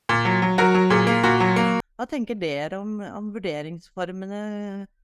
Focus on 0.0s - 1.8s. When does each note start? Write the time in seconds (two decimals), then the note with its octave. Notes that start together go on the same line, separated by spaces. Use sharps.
0.09 A#2
0.25 F#3
0.42 F#3
0.58 F#3 F#4 A#4
0.74 F#3
0.90 A#2 G#4
1.07 A#3
1.23 A#2 F#4
1.40 F#3
1.56 A#3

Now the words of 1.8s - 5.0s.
hva tenker dere om, om vurderingsformene